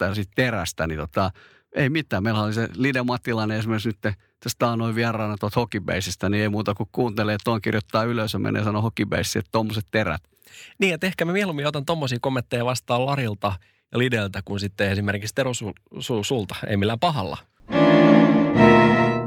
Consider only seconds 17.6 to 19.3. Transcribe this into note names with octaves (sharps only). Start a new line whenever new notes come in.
D#3 E3 A3 C#4 D4 F4
D#2 B2 A3 F4 A#4 E5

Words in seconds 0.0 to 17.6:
ja siitä terästä, niin tota, ei mitään. Meillä oli se Lide Mattilainen esimerkiksi nyt tästä on noin vieraana tuolta hokibeisistä, niin ei muuta kuin kuuntelee, että on kirjoittaa ylös ja menee sanoa hokibeissi, että tuommoiset terät. Niin, että ehkä mä mieluummin otan tuommoisia kommentteja vastaan Larilta ja Lideltä kuin sitten esimerkiksi Tero sul, sul, sulta, ei millään pahalla.